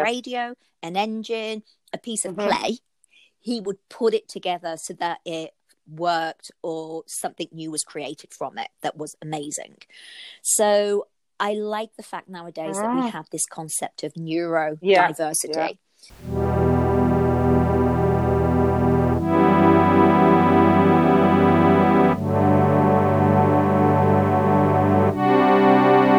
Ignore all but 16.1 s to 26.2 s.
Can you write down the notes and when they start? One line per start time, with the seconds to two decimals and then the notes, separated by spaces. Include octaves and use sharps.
16.21 E2 B2 G3
19.16 F#2 E3 G3 B3 E4
22.13 G2 D3 F#3 A3
25.09 C3 G3 D4 F#4